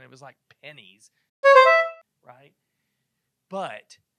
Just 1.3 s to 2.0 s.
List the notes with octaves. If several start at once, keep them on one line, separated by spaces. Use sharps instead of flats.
C#5
C5
E5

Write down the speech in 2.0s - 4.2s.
right? But